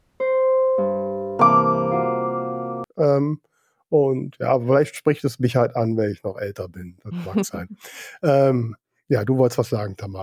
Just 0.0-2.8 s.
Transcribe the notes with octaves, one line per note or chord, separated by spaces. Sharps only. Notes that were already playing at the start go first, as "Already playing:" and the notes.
C5
G2
C3 E3 A#3 D6
F4 F#4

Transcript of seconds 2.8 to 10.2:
Ähm, und ja, vielleicht spricht es mich halt an, wenn ich noch älter bin. Das mag sein. Ähm, ja, du wolltest was sagen, Tamara.